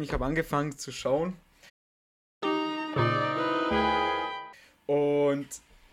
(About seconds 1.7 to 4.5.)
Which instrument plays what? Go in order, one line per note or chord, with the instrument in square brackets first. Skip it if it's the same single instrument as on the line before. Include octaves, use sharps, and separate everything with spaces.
[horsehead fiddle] D#4 A#5 [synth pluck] G4
[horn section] F#2 C4 D#4 [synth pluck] A#2 C#3 [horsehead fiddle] D5
[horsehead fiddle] E4 B4
[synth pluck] D2 [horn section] D#3 F3 G#4 [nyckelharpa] G5 B5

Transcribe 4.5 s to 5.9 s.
und